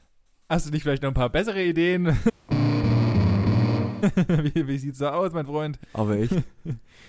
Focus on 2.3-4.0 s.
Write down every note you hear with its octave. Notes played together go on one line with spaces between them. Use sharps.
A#2 D3
G2 A#2
F2 G#2
G2
G2 A#2